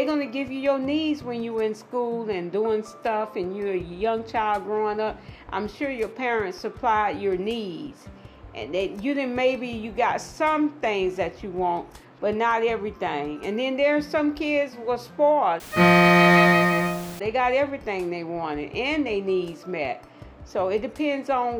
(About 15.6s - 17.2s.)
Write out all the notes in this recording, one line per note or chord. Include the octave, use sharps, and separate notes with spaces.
F3 D#5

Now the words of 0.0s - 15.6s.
going to give you your needs when you're in school and doing stuff and you're a young child growing up. I'm sure your parents supplied your needs. And that you didn't maybe you got some things that you want, but not everything. And then there's some kids were spoiled.